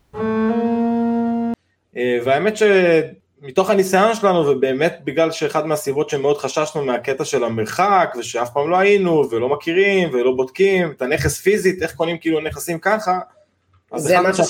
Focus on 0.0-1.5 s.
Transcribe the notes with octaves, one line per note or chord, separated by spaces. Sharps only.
A3
A#3